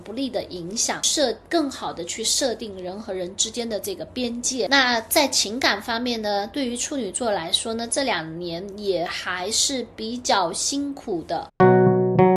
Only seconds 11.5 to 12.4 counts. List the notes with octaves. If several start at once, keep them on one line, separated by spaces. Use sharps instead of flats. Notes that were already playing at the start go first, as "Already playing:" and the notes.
B2 F#3 F#4
F#3